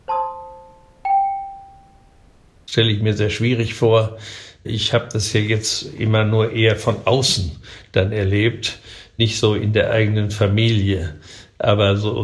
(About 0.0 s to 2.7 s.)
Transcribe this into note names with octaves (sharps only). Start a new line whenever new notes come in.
C5 A5 C6 D#6
G5